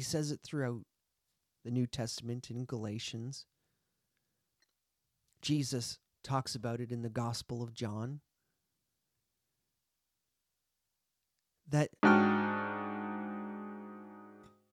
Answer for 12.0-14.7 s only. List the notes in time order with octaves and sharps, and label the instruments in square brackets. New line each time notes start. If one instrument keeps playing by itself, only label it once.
[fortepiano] G#2 D4 F#4 G5 F6